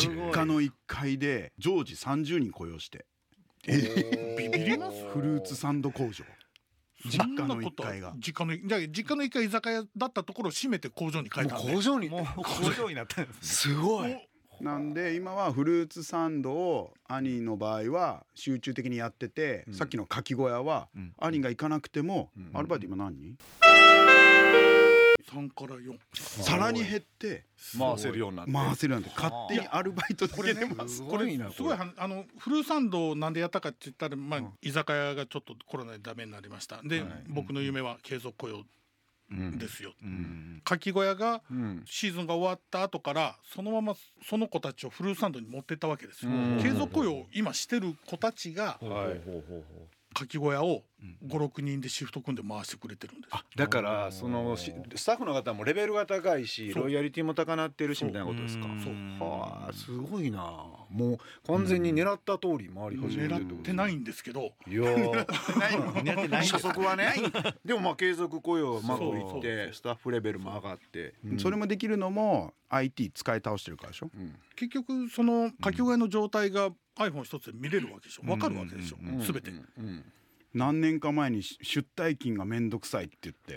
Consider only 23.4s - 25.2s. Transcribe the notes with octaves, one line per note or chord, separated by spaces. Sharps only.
A2 G3 E5
C5
A#4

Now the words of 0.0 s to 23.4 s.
実家の1階で常時30人雇用して。ビビります？フルーツサンド工場。実家の1階が。実家のじゃあ実家の1階居酒屋だったところを閉めて工場に変えたんで工場にもう工場になったんですね。すごいなんで今はフルーツサンドを兄の場合は集中的にやってて、さっきのかき小屋は兄が行かなくても、アルバイト今何？